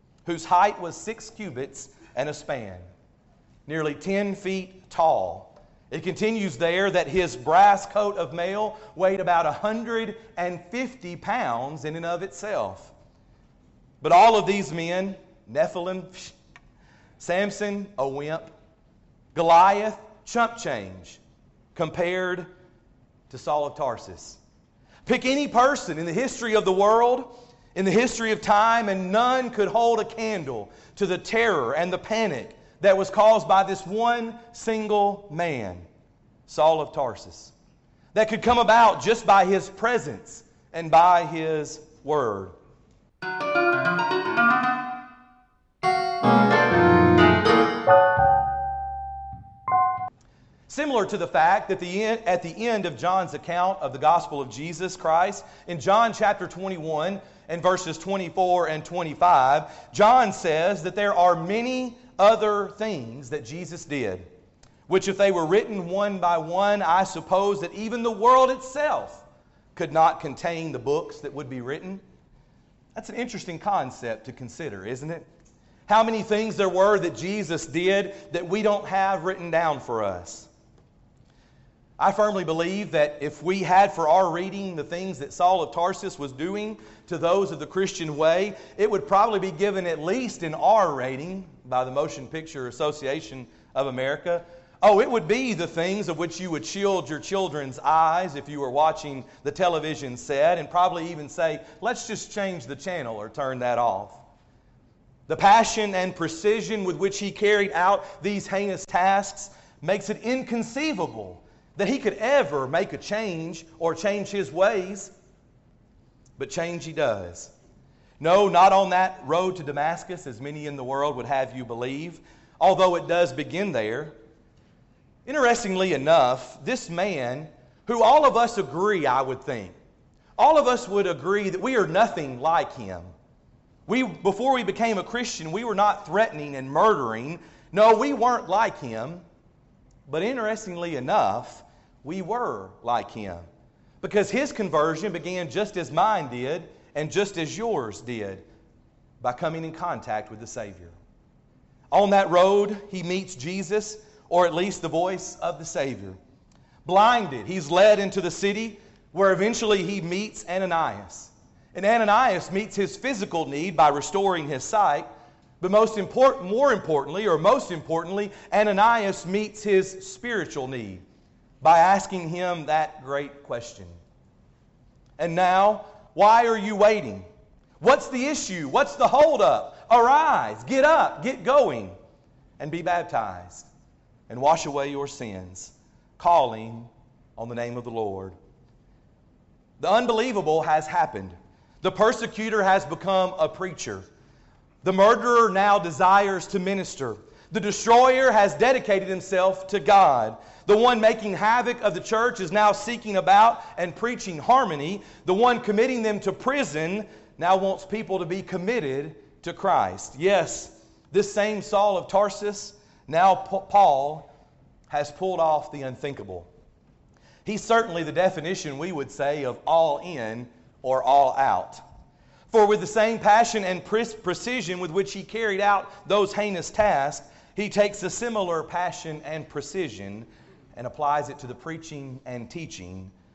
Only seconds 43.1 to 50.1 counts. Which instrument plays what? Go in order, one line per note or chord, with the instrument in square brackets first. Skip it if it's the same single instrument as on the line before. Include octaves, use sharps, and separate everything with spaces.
[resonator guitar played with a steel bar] F#3
D5
F4
C3
F3
A#5
F#4
A2
A#3
B3
B3
[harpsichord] F#4 [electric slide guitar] F5
[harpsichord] B2 [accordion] G#3 A#3 C#4
[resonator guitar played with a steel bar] A#3 A4 [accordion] C5 D5
[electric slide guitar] F#2 A#2 F3 [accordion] D#4 F4
[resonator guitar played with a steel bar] G#3 A3 G#4
[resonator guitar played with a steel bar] A2 A#3 [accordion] G3 [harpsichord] G#4 A4
[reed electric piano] C#5 F#5 A5 D#6 F#6
C#2 G5
F#5 C6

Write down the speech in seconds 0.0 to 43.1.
whose height was six cubits and a span, nearly 10 feet tall it continues there that his brass coat of mail weighed about 150 pounds in and of itself. But all of these men, Nephilim, Samson, a wimp, Goliath, chump change, compared to Saul of Tarsus. Pick any person in the history of the world, in the history of time, and none could hold a candle to the terror and the panic that was caused by this one single man, Saul of Tarsus, that could come about just by his presence and by his word.